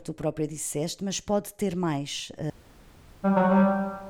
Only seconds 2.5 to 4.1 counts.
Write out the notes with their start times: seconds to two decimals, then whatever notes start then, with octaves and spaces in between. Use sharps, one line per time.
3.24 G3
3.36 F#3
3.48 G3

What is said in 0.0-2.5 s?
tu própria disseste, mas pode ter mais.